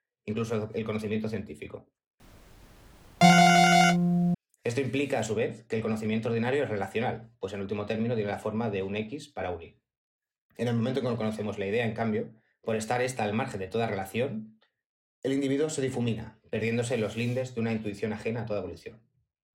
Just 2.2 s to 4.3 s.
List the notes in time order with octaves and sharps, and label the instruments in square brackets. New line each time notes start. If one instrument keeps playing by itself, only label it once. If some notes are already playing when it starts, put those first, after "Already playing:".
[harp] F3 [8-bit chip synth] F5 F#5